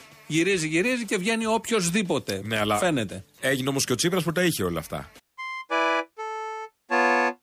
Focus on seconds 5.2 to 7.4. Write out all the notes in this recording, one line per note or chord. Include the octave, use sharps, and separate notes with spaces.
C6
E4 B4 D5 G#5 D6
A4
B3 F4 C#5 A5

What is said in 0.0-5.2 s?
Γυρίζει, γυρίζει και βγαίνει οποιοδήποτε. Ναι, αλλά Φαίνεται. έγινε όμως και ο Τσίπρας που τα είχε όλα αυτά.